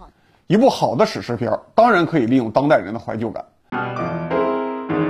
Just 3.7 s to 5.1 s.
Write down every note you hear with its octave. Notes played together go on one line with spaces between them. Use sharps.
B2 G3 F#5 F6
E2 F3 D#5 D6
G#3 C4 E4 G#4 A#4 C5
E2 G#2 D#3 G#3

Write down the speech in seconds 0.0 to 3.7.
一部好的史诗片，当然可以利用当代人的怀旧感，